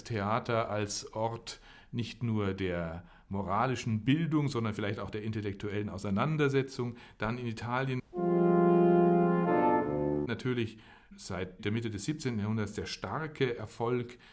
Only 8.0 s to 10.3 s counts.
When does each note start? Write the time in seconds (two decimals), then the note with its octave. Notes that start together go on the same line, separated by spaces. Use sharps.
8.15 F3 G3 G#3 C4 F4
9.46 F#1 B2 D4 D#4 F4 A4
9.83 D2